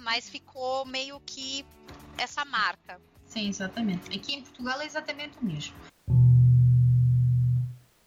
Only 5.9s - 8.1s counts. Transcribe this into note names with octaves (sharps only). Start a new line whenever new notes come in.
D#2 B2 E3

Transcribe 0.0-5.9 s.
mas ficou meio que essa marca. Sim, exatamente. Aqui em Portugal é exatamente o mesmo.